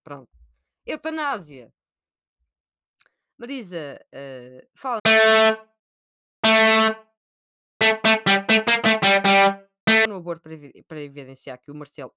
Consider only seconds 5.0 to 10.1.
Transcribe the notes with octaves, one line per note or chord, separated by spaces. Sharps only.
A3
A3
A3
A3
G3
A3
A#3
A3
G3
G3
A3